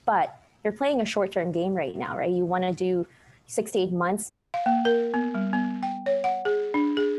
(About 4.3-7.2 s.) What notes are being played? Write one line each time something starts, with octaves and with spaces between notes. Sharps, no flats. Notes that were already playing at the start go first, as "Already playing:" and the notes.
F5
A#3
A#4
B3
G3
B3
G5
C#5
F#5
G#4
D4
G#4